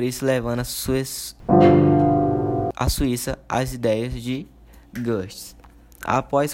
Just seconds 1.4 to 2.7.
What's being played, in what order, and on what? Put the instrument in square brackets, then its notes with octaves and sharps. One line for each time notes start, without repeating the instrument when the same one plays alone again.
[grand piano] G2 D3 F3 [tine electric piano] B2
[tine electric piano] B2
G#2